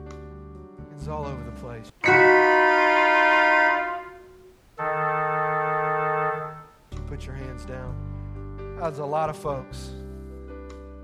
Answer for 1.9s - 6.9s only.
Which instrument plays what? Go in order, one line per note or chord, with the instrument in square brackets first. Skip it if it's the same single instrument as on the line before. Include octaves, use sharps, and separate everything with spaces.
[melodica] D#4 B5 [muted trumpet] F4 [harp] F#4 B6 C#7
[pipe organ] D#3 A4